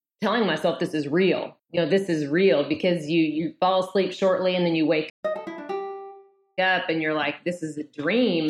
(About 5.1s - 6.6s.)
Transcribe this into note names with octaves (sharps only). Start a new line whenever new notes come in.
D#5
A4
E4
D4
G4